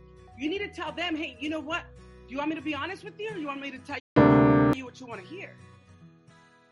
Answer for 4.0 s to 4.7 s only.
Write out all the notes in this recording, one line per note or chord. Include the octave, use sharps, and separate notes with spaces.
D2 C3 G3 A#3 D4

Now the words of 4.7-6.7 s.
you what you want to hear?